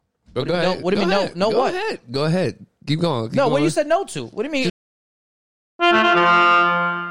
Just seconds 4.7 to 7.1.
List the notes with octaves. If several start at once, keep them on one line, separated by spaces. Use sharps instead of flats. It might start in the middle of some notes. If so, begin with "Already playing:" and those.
F4
A3
F4
F3